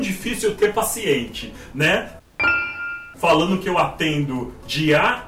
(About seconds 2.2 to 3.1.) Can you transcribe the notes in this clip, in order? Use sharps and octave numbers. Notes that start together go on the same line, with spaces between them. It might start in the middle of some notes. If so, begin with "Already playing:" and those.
F6 D7 E7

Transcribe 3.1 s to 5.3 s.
Falando que eu atendo de A